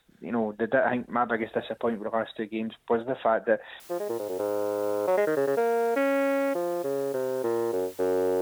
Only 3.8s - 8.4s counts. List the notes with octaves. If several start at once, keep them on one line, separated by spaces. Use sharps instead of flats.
F3
G#3
A#2
G#2
F#2
G#2
F#3
G#3
D#3
C#3
C#3
A#3
C#4
F3
C#3
C3
A#2
F#2
F#2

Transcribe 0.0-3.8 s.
you know, the, I think my biggest disappointment with the last two games was the fact that